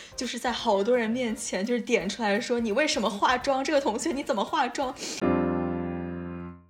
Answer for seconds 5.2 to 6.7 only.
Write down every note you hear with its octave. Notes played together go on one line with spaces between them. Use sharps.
F2 G3 C4 D4 F4